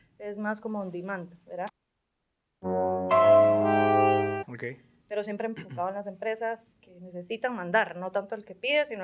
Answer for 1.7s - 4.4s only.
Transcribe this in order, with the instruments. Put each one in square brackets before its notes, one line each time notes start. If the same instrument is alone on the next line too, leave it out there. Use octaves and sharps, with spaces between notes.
[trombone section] F#2 F#3
[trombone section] G#2 [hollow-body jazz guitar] E5 C6
[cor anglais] G4